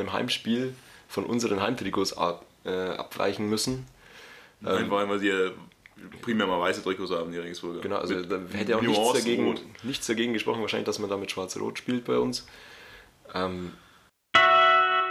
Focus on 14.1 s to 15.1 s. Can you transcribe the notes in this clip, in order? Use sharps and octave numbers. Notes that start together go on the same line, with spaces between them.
F#4 E5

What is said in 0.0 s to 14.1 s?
einem Heimspiel von unseren Heimtrikots ab, äh, abweichen müssen. Nein, ähm, weil wir sie primär mal weiße Trikots haben, die Regensburger. Genau, also Mit da hätte auch nichts dagegen, rot. nichts dagegen gesprochen, wahrscheinlich, dass man da mit Schwarz-Rot spielt bei uns. Ähm,